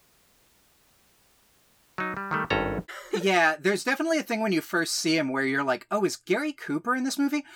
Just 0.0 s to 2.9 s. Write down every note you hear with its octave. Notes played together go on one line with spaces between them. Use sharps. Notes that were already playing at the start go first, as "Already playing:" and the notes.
F#3 D#4
G3
D#3 G3 A3
G#1 G2 C#4 A4 A#5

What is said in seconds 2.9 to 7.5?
yeah, there's definitely a thing when you first see him where you're like, oh, is Gary Cooper in this movie?